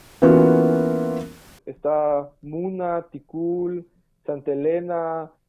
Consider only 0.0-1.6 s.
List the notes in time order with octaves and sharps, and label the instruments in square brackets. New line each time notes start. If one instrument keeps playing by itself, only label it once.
[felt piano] E3 A#3 B3 C#4 F4 F#4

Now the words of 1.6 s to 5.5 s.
Está Muna Ticul Santa Elena